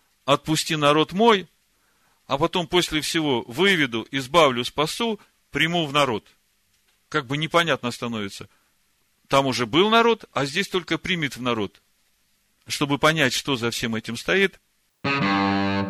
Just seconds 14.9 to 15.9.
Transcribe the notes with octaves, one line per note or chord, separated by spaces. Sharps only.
C#3
G2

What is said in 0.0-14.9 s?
Отпусти народ мой, а потом после всего выведу, избавлю, спасу, приму в народ. Как бы непонятно становится. Там уже был народ, а здесь только примет в народ. Чтобы понять, что за всем этим стоит,